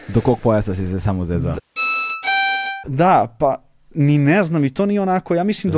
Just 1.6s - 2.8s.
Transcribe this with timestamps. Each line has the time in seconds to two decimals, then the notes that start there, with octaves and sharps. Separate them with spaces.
1.77 E6
2.24 G5